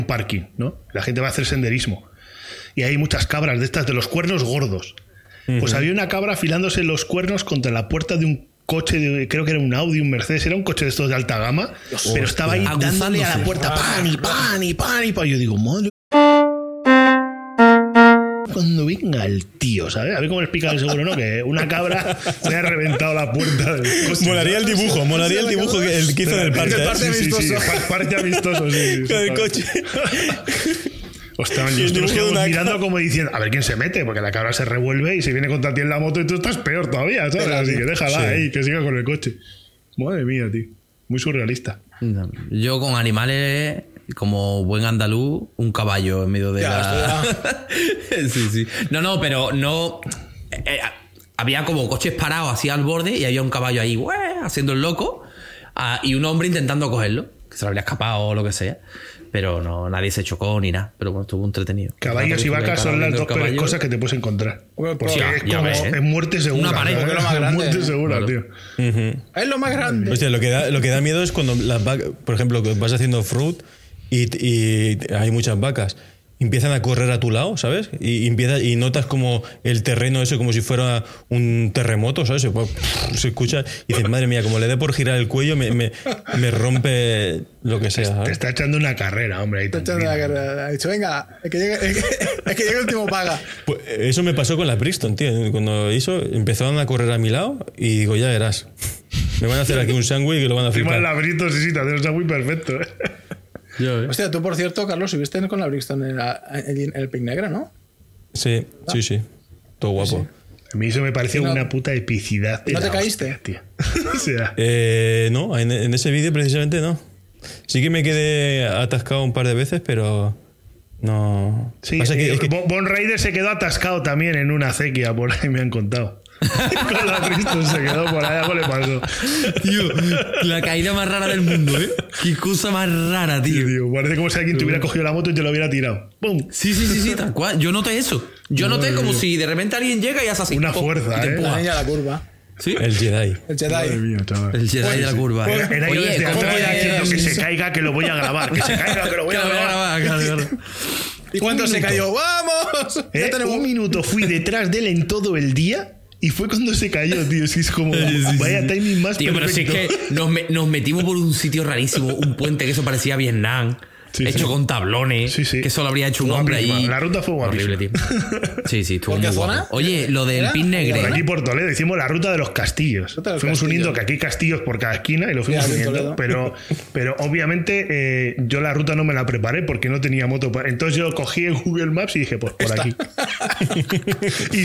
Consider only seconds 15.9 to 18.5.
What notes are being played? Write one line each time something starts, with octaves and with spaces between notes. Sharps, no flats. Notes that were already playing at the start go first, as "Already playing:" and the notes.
D4
C4
A#3
A#3